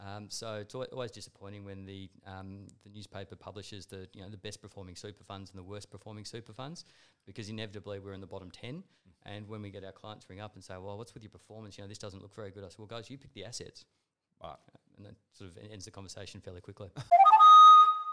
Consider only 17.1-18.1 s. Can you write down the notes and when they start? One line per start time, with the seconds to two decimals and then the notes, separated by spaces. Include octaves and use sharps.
17.12 F5
17.18 G5
17.25 D#6
17.32 A5
17.38 D#6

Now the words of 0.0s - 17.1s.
Um, so it's always disappointing when the um, the newspaper publishes the you know the best performing super funds and the worst performing super funds, because inevitably we're in the bottom ten. And when we get our clients ring up and say, "Well, what's with your performance? You know, this doesn't look very good." I say, "Well, guys, you pick the assets," Right. and that sort of ends the conversation fairly quickly.